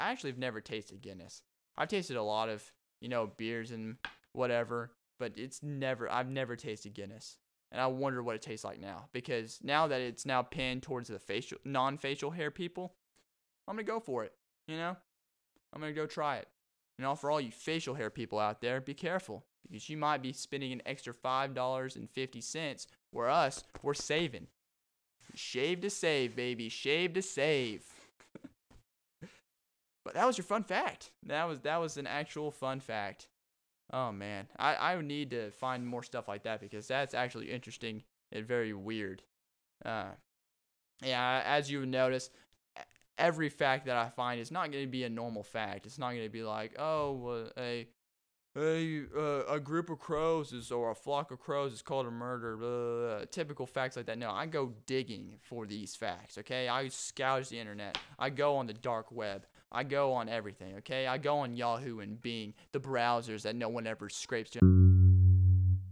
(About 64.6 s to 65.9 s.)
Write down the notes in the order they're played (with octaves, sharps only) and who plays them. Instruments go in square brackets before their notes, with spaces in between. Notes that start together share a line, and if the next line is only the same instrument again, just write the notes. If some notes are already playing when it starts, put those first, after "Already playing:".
[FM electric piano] F#2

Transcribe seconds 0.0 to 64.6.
I actually have never tasted Guinness. I've tasted a lot of you know beers and whatever, but it's never. I've never tasted Guinness and I wonder what it tastes like now because now that it's now pinned towards the facial non-facial hair people, I'm gonna go for it. You know, I'm gonna go try it. And all for all you facial hair people out there, be careful because you might be spending an extra five dollars and fifty cents, where us we're saving. Shave to save, baby. Shave to save. but that was your fun fact. That was that was an actual fun fact. Oh man, I I would need to find more stuff like that because that's actually interesting and very weird. Uh, yeah, as you notice, every fact that I find is not going to be a normal fact. It's not going to be like, oh, a a uh, a group of crows is or a flock of crows is called a murder. Blah, blah, blah. Typical facts like that. No, I go digging for these facts. Okay, I scour the internet. I go on the dark web. I go on everything. Okay, I go on Yahoo and Bing, the browsers that no one ever scrapes to,